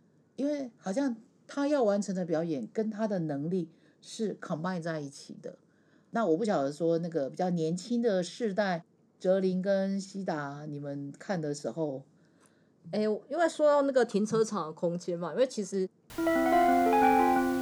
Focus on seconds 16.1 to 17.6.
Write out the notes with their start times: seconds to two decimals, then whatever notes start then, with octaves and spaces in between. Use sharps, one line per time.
16.18 E4
16.27 E5
16.35 C4
16.46 F#5
16.52 F4 F5
16.68 C4
16.86 A4
16.93 G#5
17.02 C4 G5
17.19 F4
17.36 C4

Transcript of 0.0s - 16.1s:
因为好像他要完成的表演跟他的能力是 combine 在一起的。那我不晓得说那个比较年轻的世代，哲林跟希达，你们看的时候哎，因为说到那个停车场的空间嘛，因为其实